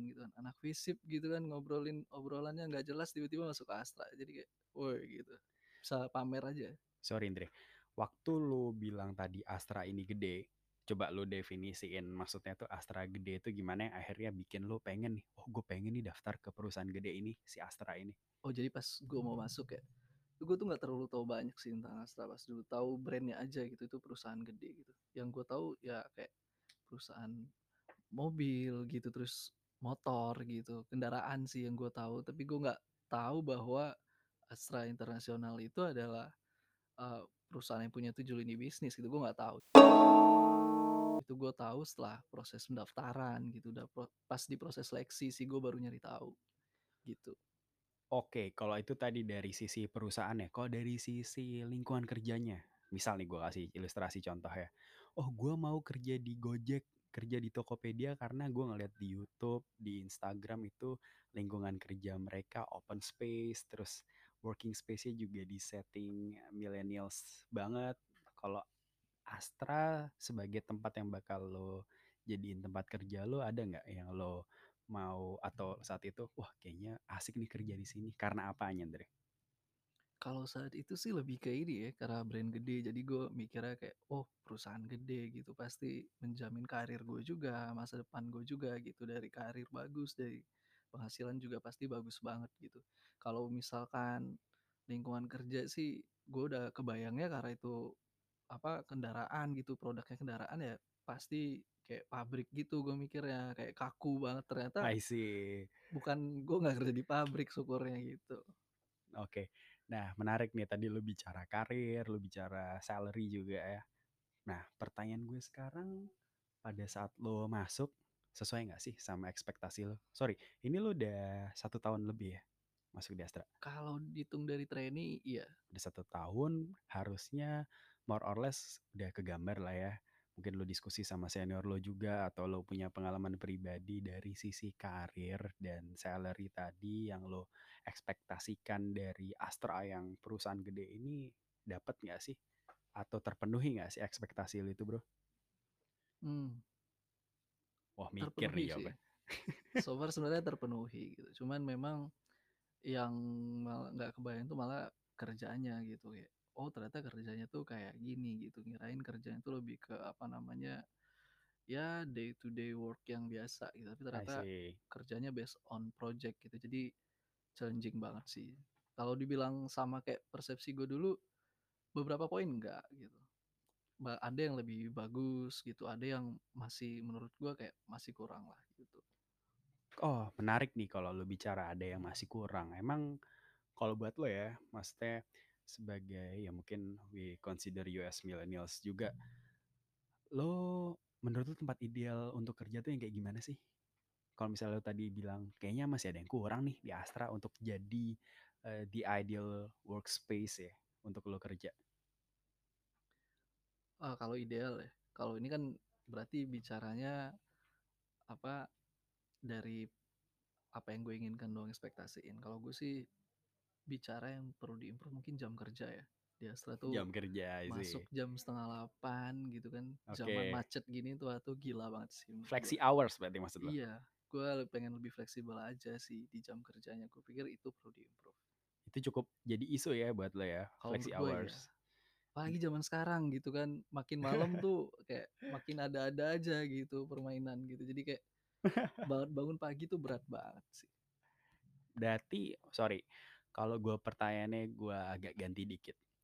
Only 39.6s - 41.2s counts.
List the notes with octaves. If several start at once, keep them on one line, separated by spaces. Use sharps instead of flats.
D#3 A3 C#4 D#4 C#5